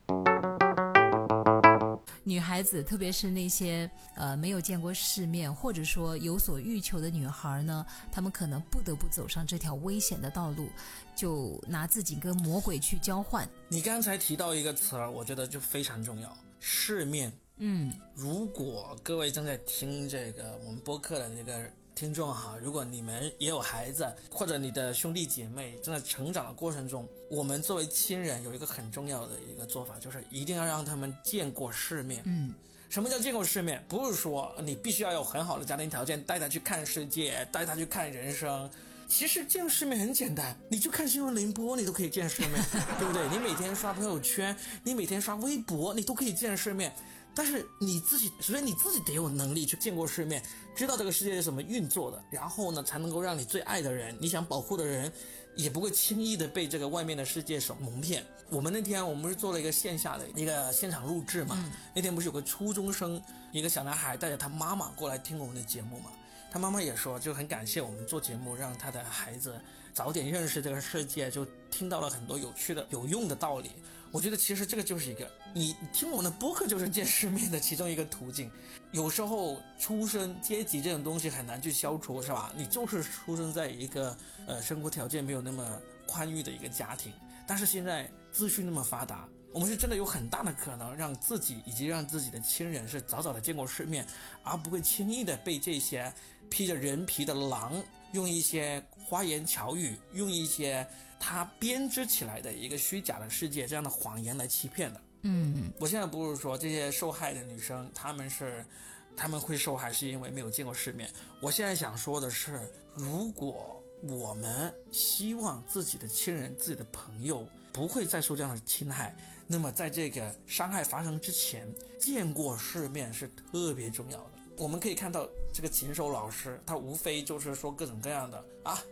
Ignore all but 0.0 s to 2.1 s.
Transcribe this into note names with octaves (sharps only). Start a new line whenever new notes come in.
F#2
F#3 A4
F#3
F#3 G4
F#3
A2 G4
A2
A2
A2
A2 E4
A2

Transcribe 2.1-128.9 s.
女孩子，特别是那些呃没有见过世面或者说有所欲求的女孩呢，她们可能不得不走上这条危险的道路，就拿自己跟魔鬼去交换。你刚才提到一个词儿，我觉得就非常重要，世面。嗯如果各位正在听这个我们播客的这个听众哈，如果你们也有孩子，或者你的兄弟姐妹正在成长的过程中，我们作为亲人有一个很重要的一个做法，就是一定要让他们见过世面。嗯什么叫见过世面？不是说你必须要有很好的家庭条件，带他去看世界，带他去看人生。其实见世面很简单，你就看新闻联播，你都可以见世面，对不对？你每天刷朋友圈，你每天刷微博，你都可以见世面。但是你自己，首先你自己得有能力去见过世面，知道这个世界是怎么运作的，然后呢，才能够让你最爱的人，你想保护的人，也不会轻易的被这个外面的世界所蒙骗。我们那天我们是做了一个线下的一个现场录制嘛，那天不是有个初中生，一个小男孩带着他妈妈过来听我们的节目嘛，他妈妈也说，就很感谢我们做节目，让他的孩子早点认识这个世界，就听到了很多有趣的、有用的道理。我觉得其实这个就是一个，你听我们的播客就是见世面的其中一个途径。有时候出身阶级这种东西很难去消除，是吧？你就是出生在一个呃生活条件没有那么宽裕的一个家庭，但是现在资讯那么发达，我们是真的有很大的可能让自己以及让自己的亲人是早早的见过世面，而不会轻易的被这些披着人皮的狼用一些花言巧语，用一些他编织起来的一个虚假的世界这样的谎言来欺骗的。嗯我现在不是说这些受害的女生，她们是，她们会受害是因为没有见过世面。我现在想说的是，如果我们希望自己的亲人、自己的朋友不会再受这样的侵害，那么在这个伤害发生之前，见过世面是特别重要的。我们可以看到，这个禽兽老师，他无非就是说各种各样的啊，